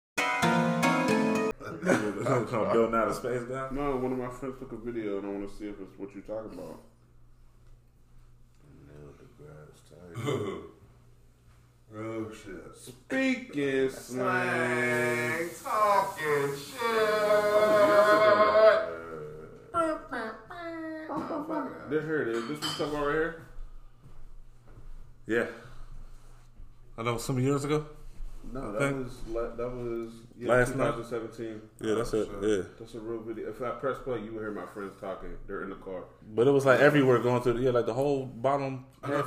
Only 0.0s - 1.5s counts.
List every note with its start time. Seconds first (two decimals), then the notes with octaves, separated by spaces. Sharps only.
0.18 B4 D#5 E5 F#5 G5 C6
0.42 E3 F3 A#3 F4 B4
0.82 B3 C4 D#4 E4 C#5 F5
1.08 A3 G#5
1.35 D#5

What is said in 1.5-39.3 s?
Call Bill Nye the space guy. No, one of my friends took a video and I want to see if it's what you're talking about. oh shit. Speaking slang. Slang talking shit. There, here it is. This was talking about right here. Yeah. I know some years ago. No, that was that was yeah, Last night? 2017. Yeah, that's oh, it. Yeah. That's a real video. If I press play, you will hear my friends talking. They're in the car. But it was like everywhere going through, the, yeah, like the whole bottom half of